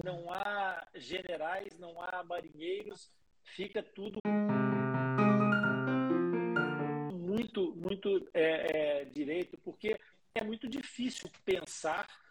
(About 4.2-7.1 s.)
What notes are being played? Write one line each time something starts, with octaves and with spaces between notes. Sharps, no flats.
G#3
C3
C3
C3
G#3 D#6
D6
G#3 D#6
F6
C3 F6
C4
F3
A#3
D3 F6
D3